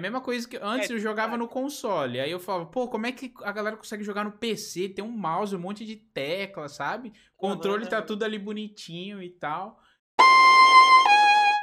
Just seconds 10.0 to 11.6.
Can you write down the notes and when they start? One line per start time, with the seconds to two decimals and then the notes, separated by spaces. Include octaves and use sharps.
10.19 C6
11.08 G#5